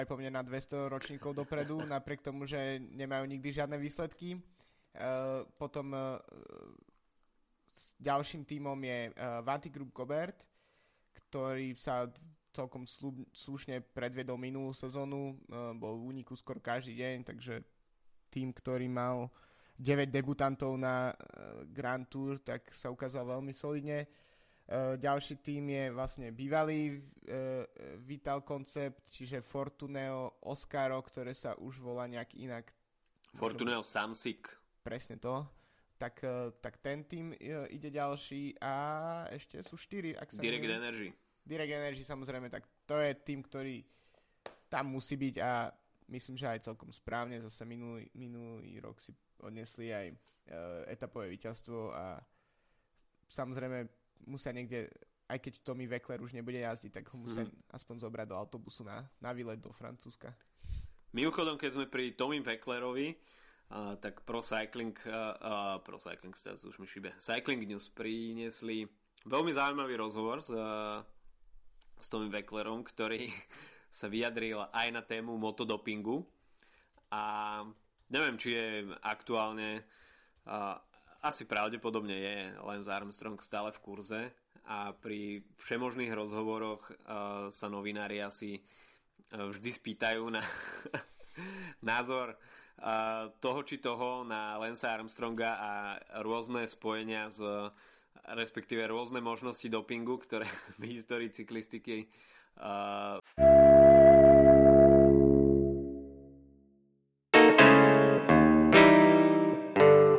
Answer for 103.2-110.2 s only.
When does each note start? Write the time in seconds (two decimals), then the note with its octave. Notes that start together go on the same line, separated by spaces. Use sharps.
103.39 C#2 E5
107.34 A#3 D#4 F#4 A4
107.58 C#3 G#3 A3 C#4 E4 C5
108.29 D#2
108.73 E3 G3 D#4 E4
109.76 G2 D3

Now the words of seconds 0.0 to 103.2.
po mne na 200 ročníkov dopredu, napriek tomu, že nemajú nikdy žiadne výsledky. Uh, potom uh, s ďalším tímom je Vanti Group Gobert, ktorý sa celkom slušne predviedol minulú sezónu, uh, bol v úniku skoro každý deň, takže tým, ktorý mal 9 debutantov na uh, Grand Tour, tak sa ukázal veľmi solidne. Uh, ďalší tým je vlastne bývalý Vital Concept, čiže Fortuneo Oscaro, ktoré sa už volá nejak inak. Fortuneo Samsic. Presne to tak, tak ten tým ide ďalší a ešte sú štyri. Ak sa Direct neviem. Energy. Direct Energy samozrejme, tak to je tým, ktorý tam musí byť a myslím, že aj celkom správne. Zase minulý, minulý rok si odnesli aj uh, etapové víťazstvo a samozrejme musia niekde, aj keď Tommy Weckler už nebude jazdiť, tak ho musia mm. aspoň zobrať do autobusu na, na výlet do Francúzska. Mimochodom, keď sme pri Tommy Wecklerovi, Uh, tak Pro Cycling, uh, uh, Pro Cycling Stats už mi šibe, Cycling News priniesli veľmi zaujímavý rozhovor s, uh, s Tommy Wecklerom, ktorý sa vyjadril aj na tému motodopingu. A neviem, či je aktuálne uh, asi pravdepodobne je Lance Armstrong stále v kurze a pri všemožných rozhovoroch uh, sa novinári asi uh, vždy spýtajú na názor toho či toho na Lensa Armstronga a rôzne spojenia z respektíve rôzne možnosti dopingu, ktoré v histórii cyklistiky uh,